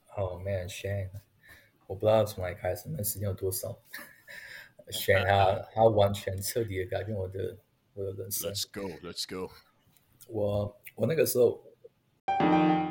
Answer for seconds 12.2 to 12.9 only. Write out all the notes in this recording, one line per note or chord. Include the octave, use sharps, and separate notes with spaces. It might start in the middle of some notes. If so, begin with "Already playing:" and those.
G5
F2 D#3
G5
G5